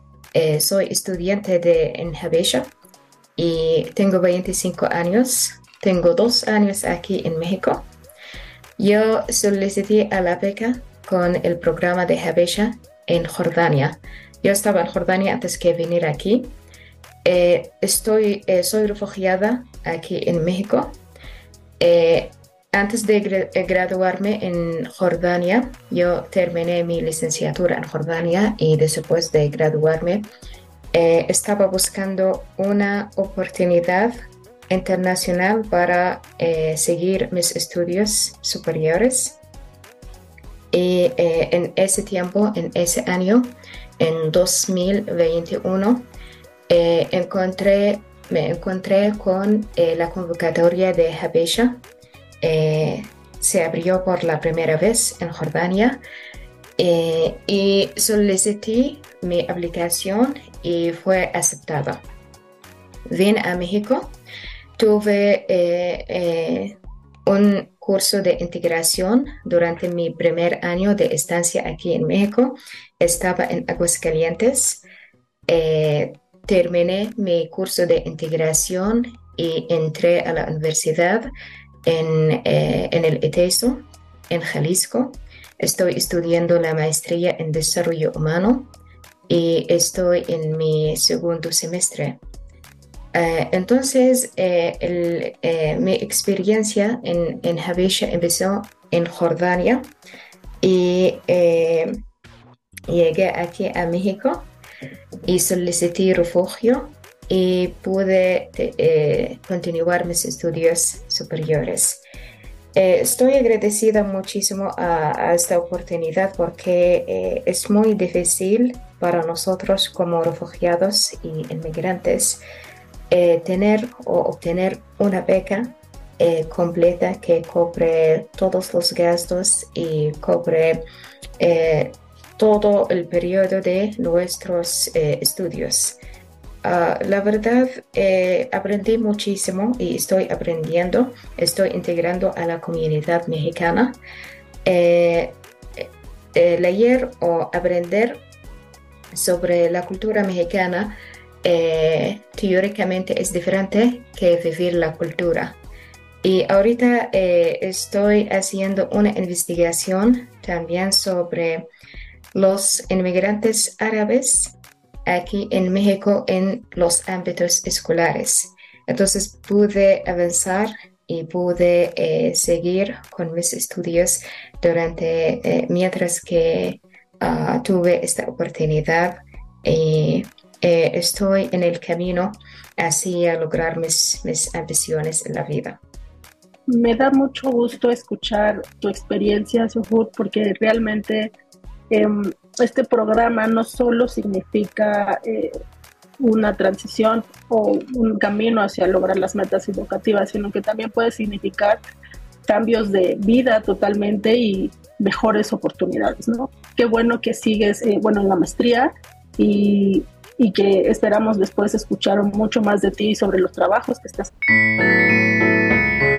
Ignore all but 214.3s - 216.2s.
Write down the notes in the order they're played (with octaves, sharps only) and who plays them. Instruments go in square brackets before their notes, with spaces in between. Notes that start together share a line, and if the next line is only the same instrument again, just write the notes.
[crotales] C#7
[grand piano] A2 [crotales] B6
[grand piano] F#3 B3 E4 A4 [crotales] A6
[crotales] B6
C#7
[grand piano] A2 [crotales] D#7
[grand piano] F#3 B3 E4 A4
[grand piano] C#2 [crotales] C#7
[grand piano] C#3 G#3 [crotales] B6